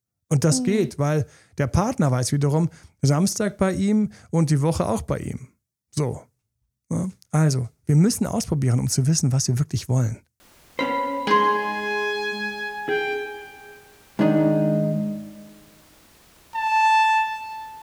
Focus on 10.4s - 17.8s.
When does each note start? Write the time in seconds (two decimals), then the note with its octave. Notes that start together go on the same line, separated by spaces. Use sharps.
10.79 B3 C#4 C5 B5
11.27 G#3 D#4 G#4 G#5 C6
12.89 G#4 G5
14.19 G#2 D#3 D4 D#4
16.54 A5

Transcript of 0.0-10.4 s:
Und das mhm. geht, weil der Partner weiß wiederum, Samstag bei ihm und die Woche auch bei ihm. So. Also, wir müssen ausprobieren, um zu wissen, was wir wirklich wollen.